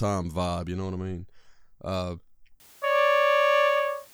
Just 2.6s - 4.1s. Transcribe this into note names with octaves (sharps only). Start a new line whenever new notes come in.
C#5 D5